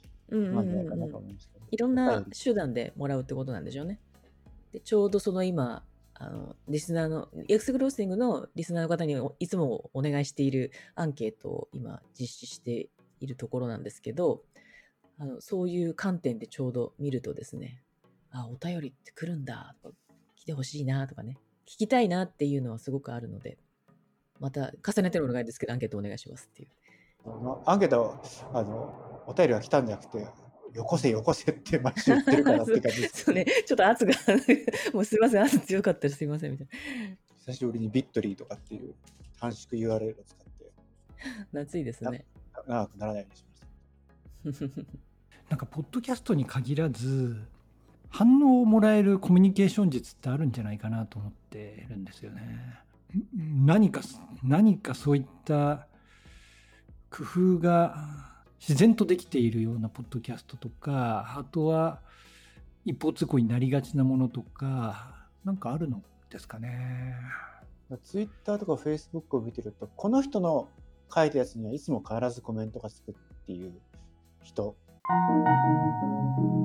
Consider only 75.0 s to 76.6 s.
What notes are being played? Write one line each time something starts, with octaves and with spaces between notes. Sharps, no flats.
C6
F3 F#5 A#5
A#3 D#4
C3 F#5 A#5
D#3 A#3 D#4
A#2
G#3 C#4
C3
F3 G#3 D#4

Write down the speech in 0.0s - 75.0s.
うんうんうんうんないろんな手段でもらうってことなんでしょうね。で、ちょうどその今、あの、リスナーの、エクスクロースティングのリスナーの方にいつもお願いしているアンケートを今実施しているところなんですけど、あの、そういう観点でちょうど見るとですね、あ、お便りって来るんだ、とか来てほしいな、とかね、聞きたいなっていうのはすごくあるので、また重ねてのお願いですけど、アンケートお願いしますっていう。まあアンケート、あの、お便りが来たんじゃなくて、よこせよこせって毎週言ってるからって感じです。そうね、ちょっと圧が、もうすいません、圧強かったですいません、みたいな。久しぶりにビットリーとかっていう 短縮 URL を使って 夏いですね。長くならないようにしました。なんかポッドキャストに限らず反応をもらえるコミュニケーション術ってあるんじゃないかなと思ってるんですよね。ん何か何かそういった工夫が自然とできているようなポッドキャストとかあとは一方通行になりがちなものとかなんかあるのですかね。ツイッターとかフェイスブックを見てると、この人の書いたやつにはいつも必ずコメントがつくっていう人